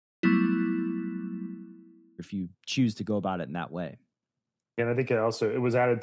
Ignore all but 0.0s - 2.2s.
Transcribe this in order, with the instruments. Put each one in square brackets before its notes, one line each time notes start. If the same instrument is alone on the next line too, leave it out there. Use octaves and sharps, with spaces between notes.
[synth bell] F#3 G3 A3 B3 E4